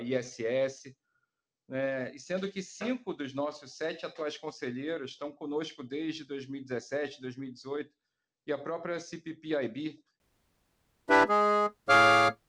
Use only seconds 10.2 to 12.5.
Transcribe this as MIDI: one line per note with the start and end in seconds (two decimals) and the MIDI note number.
11.10 11.23 62
11.10 11.23 64
11.10 11.23 67
11.10 11.23 71
11.10 11.23 76
11.29 11.66 56
11.29 11.66 68
11.89 12.28 45
11.89 12.28 68
11.89 12.28 73
11.89 12.28 77
11.89 12.28 86
11.89 12.28 89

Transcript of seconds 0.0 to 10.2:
ISS, né, e sendo que cinco dos nossos sete atuais conselheiros estão conosco desde 2017, 2018, e a própria CPPIB,